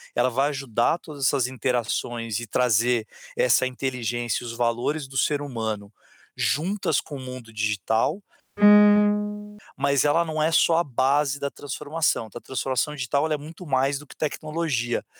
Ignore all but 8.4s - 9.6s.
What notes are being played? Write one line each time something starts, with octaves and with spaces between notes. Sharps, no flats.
G#3